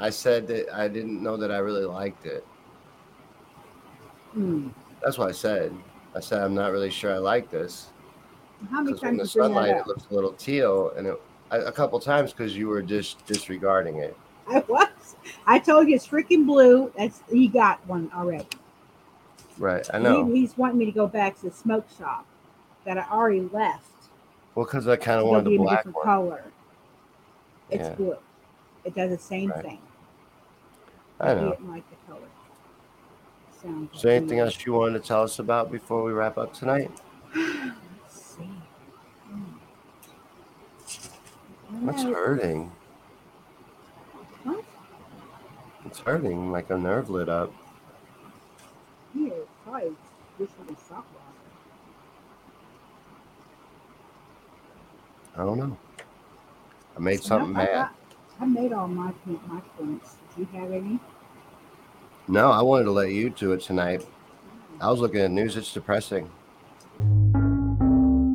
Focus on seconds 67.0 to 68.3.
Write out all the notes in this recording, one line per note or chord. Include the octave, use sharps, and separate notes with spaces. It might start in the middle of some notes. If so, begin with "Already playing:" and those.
Already playing: G#2
G#1
G#1 C#4
G#1
C#2 C4
C#2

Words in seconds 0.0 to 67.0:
I said that I didn't know that I really liked it. Hmm. That's what I said. I said I'm not really sure I like this How many because in times the did you bring sunlight it looks a little teal, and it, a, a couple times because you were just disregarding it. I was. I told you it's freaking blue. That's he got one already. Right. I He- know. he's wanting me to go back to the smoke shop that I already left. Well, because I kind of wanted the him a different one. color. It's Yeah. blue. It does the same Right. thing. I He know. didn't like the color. Sounds like anything else you wanted to tell us about before we wrap up tonight? Let's see. Hmm. What's No, hurting? What? It's hurting, like a nerve lit up. Here, probably this one is salt. I don't know. I made No, something I mad. got- I made all my my points. Did you have any? No, I wanted to let you do it tonight. I was looking at news. It's depressing.